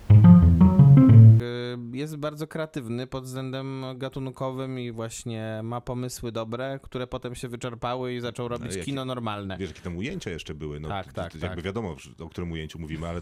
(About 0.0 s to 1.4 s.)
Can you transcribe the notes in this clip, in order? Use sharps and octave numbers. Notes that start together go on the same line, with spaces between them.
G#2
F3
E2
F#3
C#3
C4
A2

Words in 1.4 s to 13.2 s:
y, Jest bardzo kreatywny pod względem gatunkowym i właśnie ma pomysły dobre, które potem się wyczerpały i zaczął robić jakie- kino normalne. Wiesz, jakie tam ujęcia jeszcze były. No, Tak, tak, Jakby tak. wiadomo, o którym ujęciu mówimy, ale